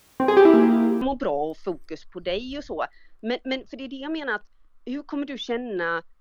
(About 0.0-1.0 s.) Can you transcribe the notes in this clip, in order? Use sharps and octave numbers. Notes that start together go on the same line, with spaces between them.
C4
G#4
G4
E4
A#3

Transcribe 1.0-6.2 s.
må bra och fokus på dig och så. Men, men för det är det jag menar att hur kommer du känna